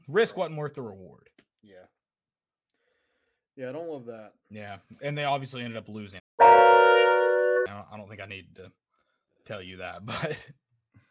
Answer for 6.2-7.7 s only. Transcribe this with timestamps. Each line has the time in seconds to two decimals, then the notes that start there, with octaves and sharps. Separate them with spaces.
6.40 F#4 A#4 B4 C#5 D5 F5 A#5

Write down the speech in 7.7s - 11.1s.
I don't, I don't think I need to tell you that, but